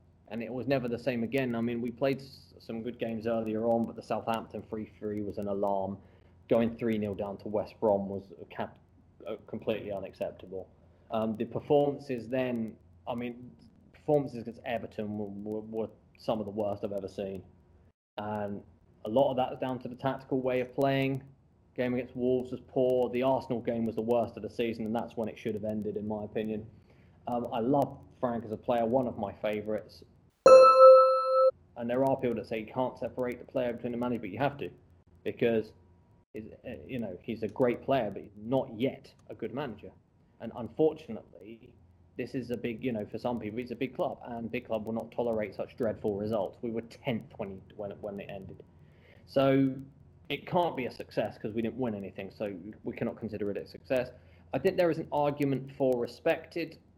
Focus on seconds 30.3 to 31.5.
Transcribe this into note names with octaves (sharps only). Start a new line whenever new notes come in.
C5 E6